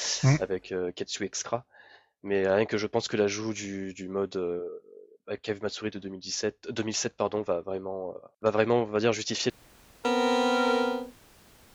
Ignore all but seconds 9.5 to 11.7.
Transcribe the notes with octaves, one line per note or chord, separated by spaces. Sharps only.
B3 C4 A#4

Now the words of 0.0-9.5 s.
Mhm. avec euh, Ketsu Extra. Mais rien que je pense que l'ajout du, du mode euh, Cave Matsuri de 2017, 2007 pardon, va vraiment, euh, va vraiment, on va dire, justifier